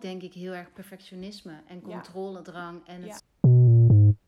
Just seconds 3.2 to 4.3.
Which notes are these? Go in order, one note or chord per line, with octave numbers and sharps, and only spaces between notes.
B2
A#2
G#2